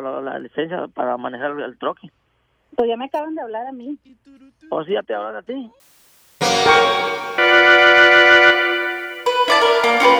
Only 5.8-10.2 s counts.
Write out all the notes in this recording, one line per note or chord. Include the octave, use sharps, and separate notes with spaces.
F#2 A#3 B3
A#4 G5 C#6
F4 B4 D5 F#5
B4
E4 D5 A5
A#4
A#3 D6
C#4 F4 G4 B4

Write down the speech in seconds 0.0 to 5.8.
la, la licencia para manejar el troque. Pues ya me acaban de hablar a mí. O sí, ya te hablan a ti.